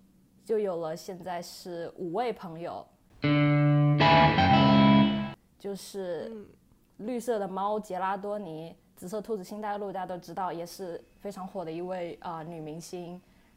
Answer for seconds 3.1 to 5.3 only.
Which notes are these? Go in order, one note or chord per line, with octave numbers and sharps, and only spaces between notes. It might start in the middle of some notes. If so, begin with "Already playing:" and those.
D3
D#2 A2 A4 E5 G#5 B5
F#2 G5
C#2 E4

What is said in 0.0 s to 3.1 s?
就有了现在是五位朋友，